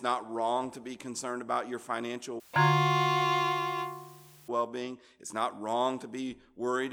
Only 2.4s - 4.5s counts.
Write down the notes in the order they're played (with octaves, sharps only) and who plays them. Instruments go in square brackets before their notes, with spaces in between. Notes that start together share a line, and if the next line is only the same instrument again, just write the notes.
[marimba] D3 A#5 G#6 [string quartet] F4 F#4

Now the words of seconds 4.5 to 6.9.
well being. It's not wrong to be worried